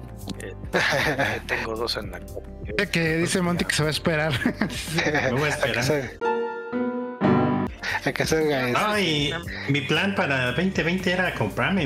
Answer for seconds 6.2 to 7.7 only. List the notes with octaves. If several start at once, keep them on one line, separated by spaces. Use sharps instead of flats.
A#4 A5
B3
G#1 G2 B2 D3